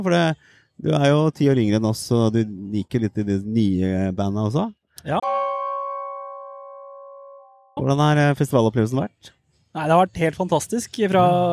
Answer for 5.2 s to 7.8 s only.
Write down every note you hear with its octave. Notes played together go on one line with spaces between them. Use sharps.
C#5 G5 C6 C#6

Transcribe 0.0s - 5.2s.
For det, Du er jo ti år yngre enn oss, og du liker litt i de nye bandene også. Ja.